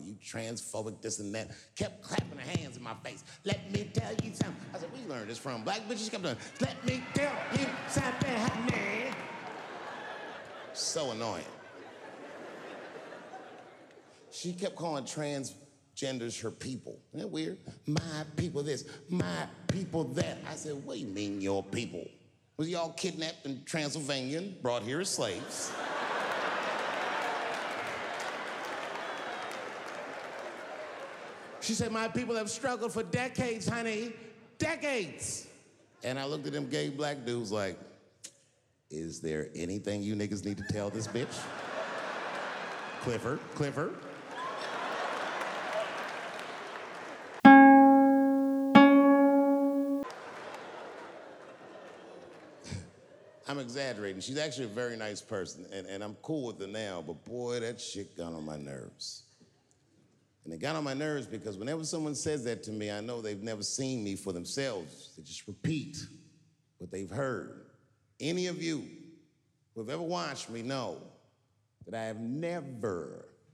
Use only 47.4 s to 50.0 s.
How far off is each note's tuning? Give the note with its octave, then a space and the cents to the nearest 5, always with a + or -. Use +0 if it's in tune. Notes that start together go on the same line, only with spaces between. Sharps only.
C#4 -30
C#4 +15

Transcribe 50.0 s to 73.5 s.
I'm exaggerating. She's actually a very nice person, and, and I'm cool with her now, but boy, that shit got on my nerves. And it got on my nerves because whenever someone says that to me, I know they've never seen me for themselves. They just repeat what they've heard. Any of you who have ever watched me know that I have never